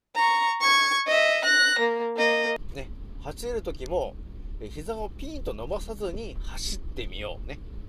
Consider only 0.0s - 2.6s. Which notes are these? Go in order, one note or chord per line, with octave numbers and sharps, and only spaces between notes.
A#5 C#6
C#6 G#6
D#5 E5
F#6 A#6
A#3
A#3 D#5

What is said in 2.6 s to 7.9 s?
う。ね。走るときも、膝をピーンと伸ばさずに走ってみよう。ね。